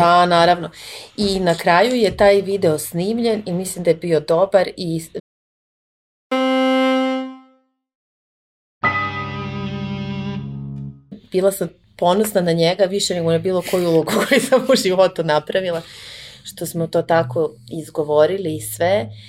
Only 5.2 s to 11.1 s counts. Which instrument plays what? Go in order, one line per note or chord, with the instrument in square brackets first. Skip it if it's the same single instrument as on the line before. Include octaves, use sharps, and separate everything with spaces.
[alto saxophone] C4
[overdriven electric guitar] C#2 G#5 [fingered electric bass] G2 [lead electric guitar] G3 [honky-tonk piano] D#6 B6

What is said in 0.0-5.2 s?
Da, naravno. I na kraju je taj video snimljen i mislim da je bio dobar i